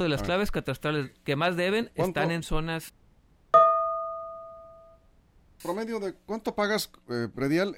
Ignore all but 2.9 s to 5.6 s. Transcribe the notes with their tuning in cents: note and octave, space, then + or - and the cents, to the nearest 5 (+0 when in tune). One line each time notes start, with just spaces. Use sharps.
E5 +0 D#6 -20